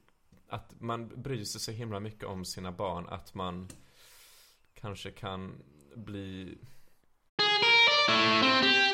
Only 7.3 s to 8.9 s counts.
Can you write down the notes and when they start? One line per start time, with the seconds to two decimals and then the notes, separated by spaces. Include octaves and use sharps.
7.39 G#4
7.63 A#4
7.88 D5
8.08 A3 E4
8.42 C4
8.62 G4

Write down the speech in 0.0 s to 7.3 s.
att man bryr sig så himla mycket om sina barn att man Kanske kan bli